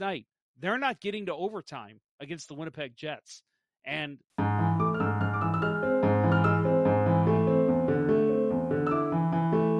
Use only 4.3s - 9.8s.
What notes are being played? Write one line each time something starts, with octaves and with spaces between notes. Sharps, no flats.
G#2
E3
A3 D6
F6
G#2 E6
G#2 F6
D6
E3 E6
E6
G#3 F6
C4
G#2
E3
F6
G#3 E6
C4
G#2
E3
A3
C4
E2
D3
A3
C4
E2
D3
E6
E4 D6
E3
E3
A3